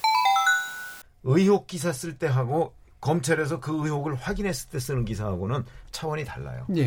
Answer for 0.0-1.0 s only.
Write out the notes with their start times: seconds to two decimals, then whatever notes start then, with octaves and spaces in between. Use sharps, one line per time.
0.04 A5
0.15 B5
0.25 G5
0.36 E6
0.47 F#6